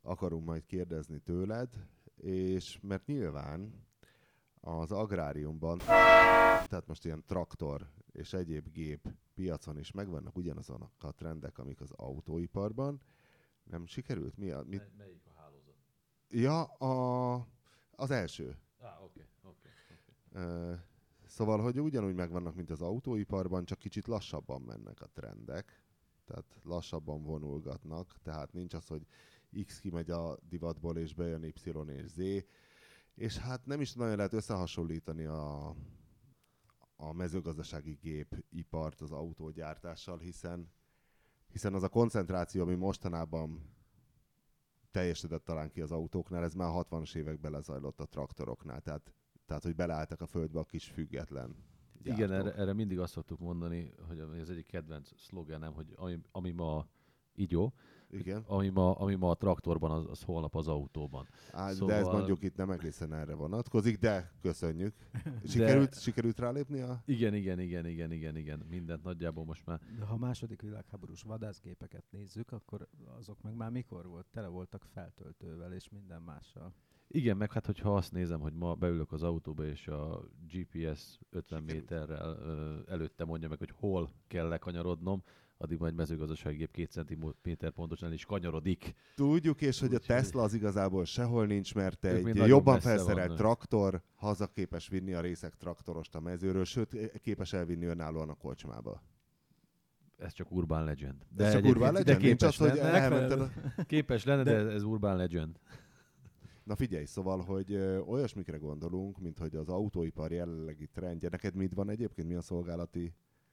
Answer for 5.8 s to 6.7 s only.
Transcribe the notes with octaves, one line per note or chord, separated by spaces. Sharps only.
A#3 C#4 E4 E5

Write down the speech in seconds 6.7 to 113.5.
tehát most ilyen traktor és egyéb gép piacon is megvannak ugyanazon a trendek, amik az autóiparban. Nem sikerült? Mi a, mit? Melyik a hálózat? Ja, a, az első. Ah, oké, oké. Szóval, hogy ugyanúgy megvannak, mint az autóiparban, csak kicsit lassabban mennek a trendek. Tehát lassabban vonulgatnak, tehát nincs az, hogy X kimegy a divatból, és bejön Y és Z, és hát nem is nagyon lehet összehasonlítani a, a mezőgazdasági gépipart az autógyártással, hiszen, hiszen az a koncentráció, ami mostanában teljesedett talán ki az autóknál, ez már 60-as években lezajlott a traktoroknál, tehát, tehát hogy beleálltak a földbe a kis független gyártók. Igen, erre, erre mindig azt szoktuk mondani, hogy az egyik kedvenc szlogenem, hogy ami, ami ma így jó, igen. Ami ma, ami ma a traktorban, az, az holnap az autóban. Á, szóval... De ez mondjuk itt nem egészen erre vonatkozik, de köszönjük. Sikerült, de... sikerült rálépni a... Igen, igen, igen, igen, igen, igen. Mindent nagyjából most már. De ha a második világháborús vadászgépeket nézzük, akkor azok meg már mikor volt? Tele voltak feltöltővel és minden mással. Igen, meg hát hogyha azt nézem, hogy ma beülök az autóba, és a GPS 50 méterrel előtte mondja meg, hogy hol kell lekanyarodnom, addig majd mezőgazdasági gép két centiméter pontosan is kanyarodik. Tudjuk, és hogy a Tesla az igazából sehol nincs, mert egy jobban felszerelt traktor hazaképes vinni a részek traktorost a mezőről, sőt, képes elvinni önállóan a kocsmába. Ez csak urban legend. De ez csak urban legend? De képes nincs az, hogy lenne, Képes lenne, de, de ez urban legend. Na figyelj, szóval, hogy ö, olyasmikre gondolunk, mint hogy az autóipar jelenlegi trendje. Neked mit van egyébként? Mi a szolgálati